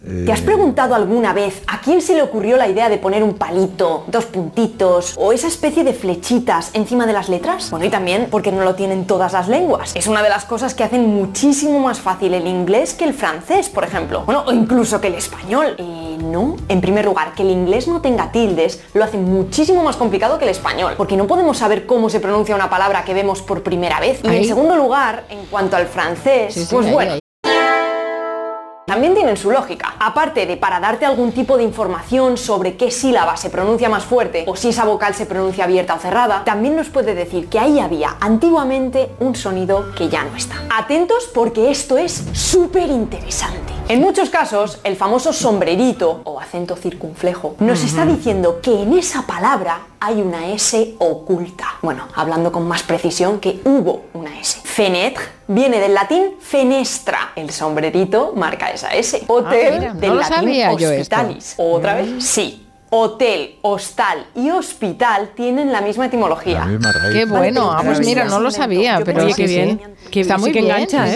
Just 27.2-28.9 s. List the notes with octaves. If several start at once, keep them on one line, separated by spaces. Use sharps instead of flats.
C4 E4 A4